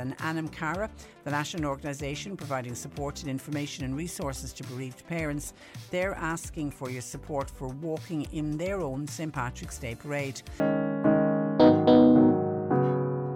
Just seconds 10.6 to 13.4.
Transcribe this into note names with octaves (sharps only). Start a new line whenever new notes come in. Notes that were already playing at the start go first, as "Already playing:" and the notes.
Already playing: D#3 G#3 C#4
D#3 G#3 C#4
G#2 D#3 F#3 B3 D#4
B3 D#4
G#2 D#3 F#3
C#3 F#3 B3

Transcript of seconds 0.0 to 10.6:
And Anam Cara, the national organisation providing support and information and resources to bereaved parents, they're asking for your support for walking in their own St Patrick's Day parade